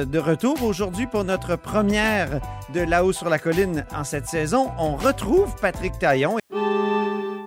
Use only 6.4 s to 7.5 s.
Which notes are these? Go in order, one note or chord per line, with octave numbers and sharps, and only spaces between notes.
G#3 G4 A5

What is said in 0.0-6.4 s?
de retour aujourd'hui pour notre première de Là-haut sur la colline en cette saison. On retrouve Patrick Taillon